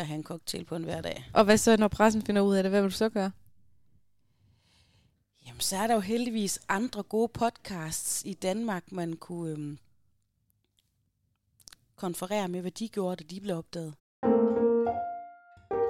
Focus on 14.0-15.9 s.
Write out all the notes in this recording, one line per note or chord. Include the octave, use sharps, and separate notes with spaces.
A3 A#3 C4
A#3
F5
G4 A#4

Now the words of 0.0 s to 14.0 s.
og have en cocktail på en hverdag. Og hvad så, når pressen finder ud af det? Hvad vil du så gøre? Jamen, så er der jo heldigvis andre gode podcasts i Danmark, man kunne øh, konferere med, hvad de gjorde, da de blev opdaget.